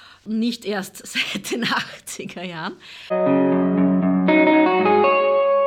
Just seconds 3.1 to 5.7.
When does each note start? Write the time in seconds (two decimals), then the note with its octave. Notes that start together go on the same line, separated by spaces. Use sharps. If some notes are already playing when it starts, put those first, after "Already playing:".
Already playing: F#3 D#5
3.26 C#3
3.52 F#2
3.78 F#2
4.03 F#2
4.28 F#3 D#4
4.47 D#4
4.53 F#3
4.66 F#4
4.79 G#2
4.85 G#4
5.04 C#5